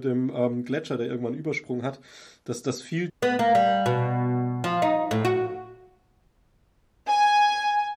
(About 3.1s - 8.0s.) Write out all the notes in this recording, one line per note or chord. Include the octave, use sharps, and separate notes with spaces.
B3
A#3
G3
B2
F3
D#4
A2
F#4
G#5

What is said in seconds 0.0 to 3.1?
dem ähm, Gletscher, der irgendwann Übersprung hat, dass das viel